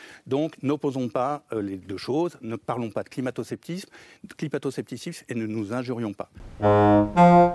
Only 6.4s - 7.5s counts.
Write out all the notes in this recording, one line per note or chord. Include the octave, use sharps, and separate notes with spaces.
G#2
F3